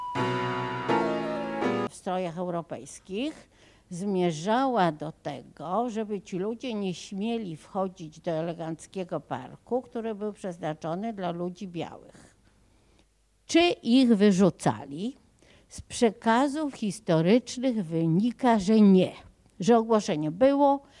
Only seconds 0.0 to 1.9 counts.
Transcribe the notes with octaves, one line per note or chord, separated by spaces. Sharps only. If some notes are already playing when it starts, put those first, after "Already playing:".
Already playing: B5
C2 B2 F#3
E3 A3 C#4 F4 A#4 A5
E5
D#5
E5
D#5
D5
C#5
A#2 G3 B3 G#4